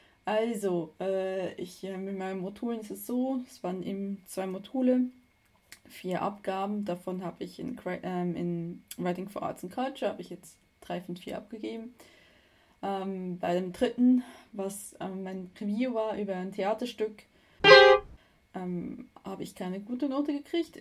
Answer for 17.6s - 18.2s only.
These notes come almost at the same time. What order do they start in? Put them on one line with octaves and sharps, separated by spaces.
G4 G#4 C5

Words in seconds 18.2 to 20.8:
ähm, habe ich keine gute Note gekriegt.